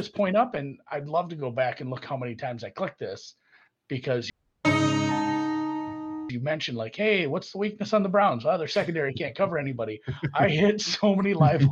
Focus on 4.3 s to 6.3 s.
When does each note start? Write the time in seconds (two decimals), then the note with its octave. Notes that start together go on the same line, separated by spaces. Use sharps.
4.65 G#2 C#3 D#4
5.09 F#5 A5 A#5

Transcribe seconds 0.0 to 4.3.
this point up, and I'd love to go back and look how many times I clicked this because